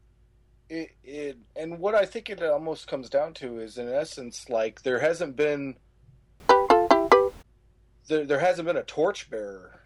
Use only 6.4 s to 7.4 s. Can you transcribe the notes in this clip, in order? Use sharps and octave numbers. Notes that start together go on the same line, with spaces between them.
G4 B4
F4 A4
E4 G4
G4 B4